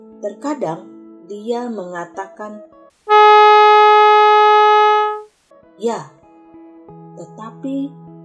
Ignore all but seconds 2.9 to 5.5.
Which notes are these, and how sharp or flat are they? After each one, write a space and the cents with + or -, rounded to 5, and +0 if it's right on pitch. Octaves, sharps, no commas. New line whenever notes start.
G#4 +30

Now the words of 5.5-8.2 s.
ya, tetapi